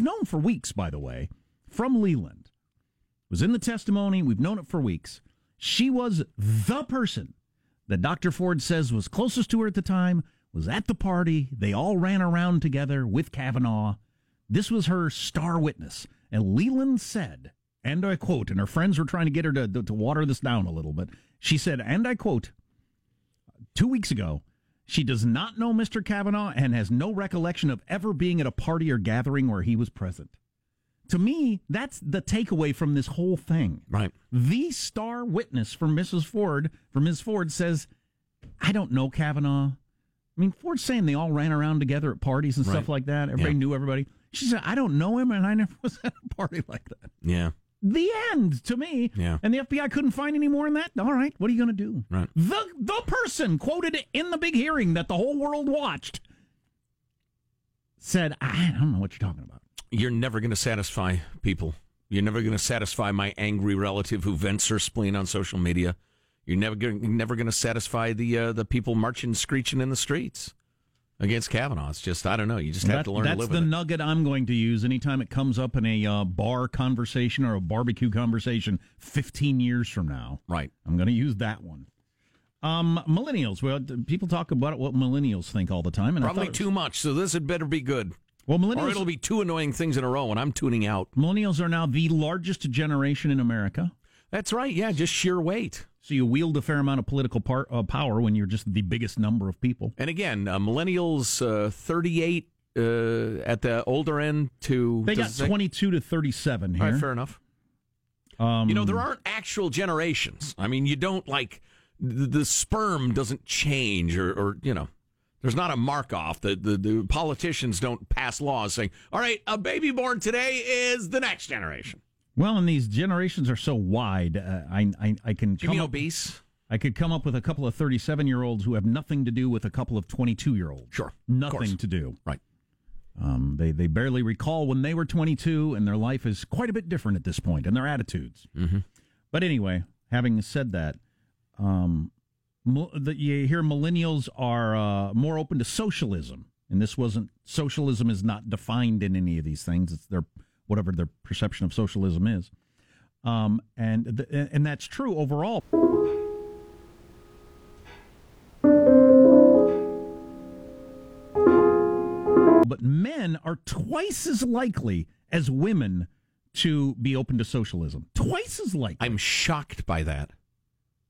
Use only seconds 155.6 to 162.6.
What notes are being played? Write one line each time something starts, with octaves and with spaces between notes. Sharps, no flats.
E4
F4
G#4
D4
C4
C4
E4
D4
G#4
G#4
F4
G#4
G#4
F4
E4